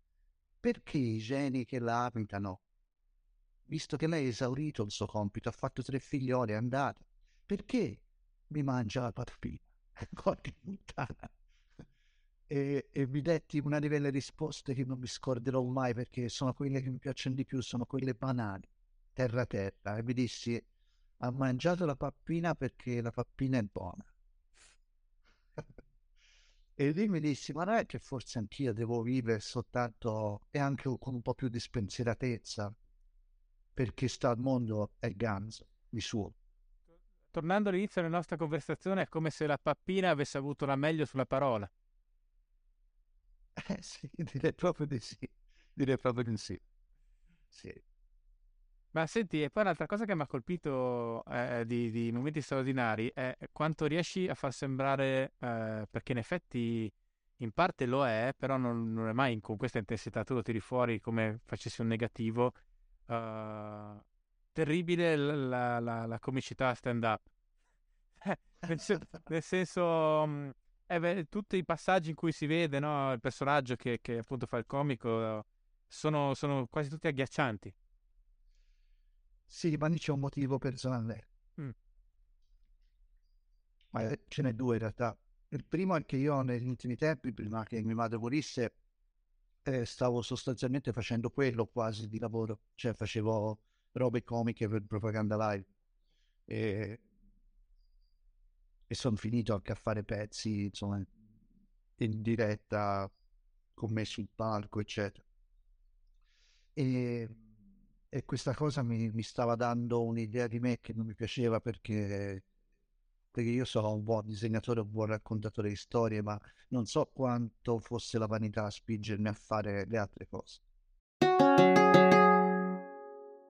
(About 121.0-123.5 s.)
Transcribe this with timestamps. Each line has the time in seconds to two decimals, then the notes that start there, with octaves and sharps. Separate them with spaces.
121.22 F#4
121.39 C#4
121.58 F#3
121.76 G#4
121.94 F#3
122.11 G#4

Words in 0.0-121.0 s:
perché i geni che la abitano, visto che lei ha esaurito il suo compito, ha fatto tre figlioli, è andata, perché mi mangia la pappina? Porca puttana! E, e, mi detti una di quelle risposte che non mi scorderò mai perché sono quelle che mi piacciono di più, sono quelle banali, terra terra. E mi dissi, ha mangiato la pappina perché la pappina è buona. E lì mi dissi, ma non è che forse anch'io devo vivere soltanto e anche con un po' più di spensieratezza, perché sta al mondo è ganzo di suo. Tornando all'inizio della nostra conversazione, è come se la pappina avesse avuto la meglio sulla parola. Eh sì, direi proprio di sì, direi proprio di sì. Sì. Ma senti, e poi un'altra cosa che mi ha colpito eh, di, di, momenti straordinari è quanto riesci a far sembrare, eh, perché in effetti in parte lo è, però non, non, è mai con questa intensità, tu lo tiri fuori come facessi un negativo, uh, terribile la, la, la, comicità stand-up. nel, sen- nel, senso, mm, eh beh, tutti i passaggi in cui si vede no, il personaggio che, che, appunto fa il comico sono, sono quasi tutti agghiaccianti. Sì, ma lì c'è un motivo personale. Mm. Ma eh, ce n'è due in realtà. Il primo è che io negli ultimi tempi, prima che mia madre morisse, eh, stavo sostanzialmente facendo quello quasi di lavoro, cioè facevo robe comiche per propaganda live e, e sono finito anche a fare pezzi, insomma, in diretta con me sul palco, eccetera. E e questa cosa mi, mi, stava dando un'idea di me che non mi piaceva perché, perché io sono un buon disegnatore, un buon raccontatore di storie, ma non so quanto fosse la vanità a spingermi a fare le altre cose.